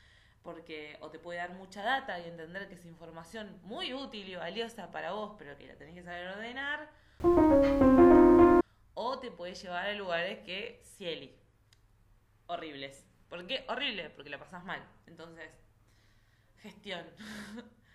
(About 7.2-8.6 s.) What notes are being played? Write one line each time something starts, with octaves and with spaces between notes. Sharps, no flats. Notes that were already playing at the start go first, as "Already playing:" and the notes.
F4
D#4
C#4
C4
F4
D#4
F4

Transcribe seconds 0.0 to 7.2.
porque o te puede dar mucha data y entender que es información muy útil y valiosa para vos, pero que la tenés que saber ordenar,